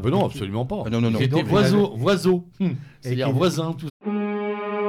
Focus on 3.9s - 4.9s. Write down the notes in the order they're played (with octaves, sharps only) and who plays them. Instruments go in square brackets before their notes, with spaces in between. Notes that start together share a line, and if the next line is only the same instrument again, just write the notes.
[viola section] G#3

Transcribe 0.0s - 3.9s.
ben non, absolument pas. Ah non, non, non. Ils étaient voisins, C'est-à-dire voisins, tout